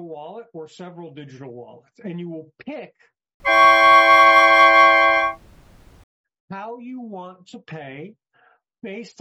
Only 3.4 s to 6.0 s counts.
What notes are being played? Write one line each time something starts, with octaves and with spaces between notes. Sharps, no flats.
E4 C#5 G5 C6 C#6